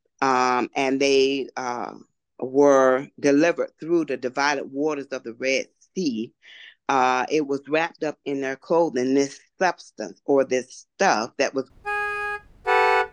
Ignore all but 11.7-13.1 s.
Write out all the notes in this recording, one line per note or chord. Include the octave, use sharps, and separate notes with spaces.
G#4 G#5
G4 A4 B4 F#5 A5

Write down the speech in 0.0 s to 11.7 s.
um, and they uh, were delivered through the divided waters of the Red Sea, uh, it was wrapped up in their clothing, this substance or this stuff that was